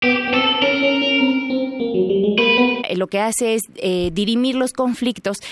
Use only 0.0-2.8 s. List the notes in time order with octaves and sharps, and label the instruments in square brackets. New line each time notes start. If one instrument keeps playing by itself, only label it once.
[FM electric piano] B3 [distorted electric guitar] G4
[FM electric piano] B3
[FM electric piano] C4 [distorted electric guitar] A4
[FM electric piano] C#4 [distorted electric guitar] A#4
[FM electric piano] C#4
C#4
C4
C4
A#3
F#3
G3
G#3
[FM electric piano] A#3 [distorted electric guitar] B4
[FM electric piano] B3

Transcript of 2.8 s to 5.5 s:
eh, lo que hace es eh, dirimir los conflictos